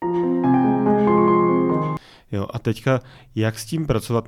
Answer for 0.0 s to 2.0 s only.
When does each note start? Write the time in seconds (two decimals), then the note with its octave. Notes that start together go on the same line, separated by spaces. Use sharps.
0.02 F3 A#5
0.23 C4
0.44 C3 G#5
0.54 G5
0.64 G#3
0.86 G#3 G#5
1.07 F3 C6
1.18 C#6
1.28 F3 C6
1.49 C4
1.69 D#3 C6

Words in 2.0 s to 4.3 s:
Jo, a teďka, jak s tím pracovat?